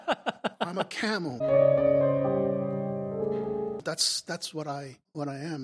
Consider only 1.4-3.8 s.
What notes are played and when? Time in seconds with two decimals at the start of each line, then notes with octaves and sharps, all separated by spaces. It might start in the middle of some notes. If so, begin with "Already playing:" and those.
Already playing: C#3 D#5
1.48 C#5
1.54 D5
1.77 C#3 D5
2.01 C5
2.24 G3 G4
2.73 G3
3.11 A4
3.20 A3 G#4
3.43 G#4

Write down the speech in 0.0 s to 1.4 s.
I'm a camel.